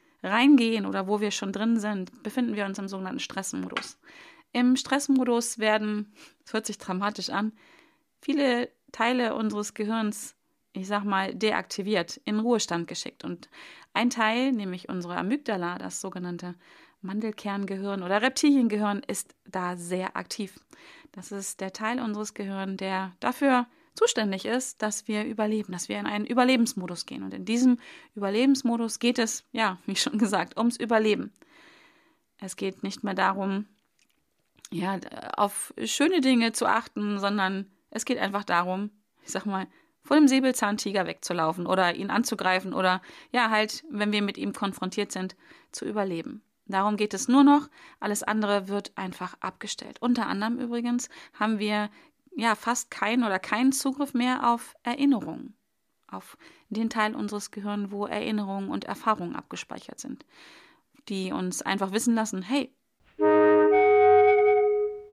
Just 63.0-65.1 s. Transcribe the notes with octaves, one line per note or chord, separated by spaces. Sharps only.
D#4 G#4
F#5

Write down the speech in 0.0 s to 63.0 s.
reingehen oder wo wir schon drin sind, befinden wir uns im sogenannten Stressmodus. Im Stressmodus werden, es hört sich dramatisch an, viele Teile unseres Gehirns, ich sag mal, deaktiviert, in Ruhestand geschickt. Und ein Teil, nämlich unsere Amygdala, das sogenannte Mandelkerngehirn oder Reptiliengehirn, ist da sehr aktiv. Das ist der Teil unseres Gehirns, der dafür zuständig ist, dass wir überleben, dass wir in einen Überlebensmodus gehen. Und in diesem Überlebensmodus geht es, ja, wie schon gesagt, ums Überleben. Es geht nicht mehr darum, ja, auf schöne Dinge zu achten, sondern es geht einfach darum, ich sag mal, vor dem Säbelzahntiger wegzulaufen oder ihn anzugreifen oder ja, halt, wenn wir mit ihm konfrontiert sind, zu überleben. Darum geht es nur noch, alles andere wird einfach abgestellt. Unter anderem übrigens haben wir ja fast keinen oder keinen Zugriff mehr auf Erinnerungen, auf den Teil unseres Gehirns, wo Erinnerungen und Erfahrungen abgespeichert sind, die uns einfach wissen lassen, hey,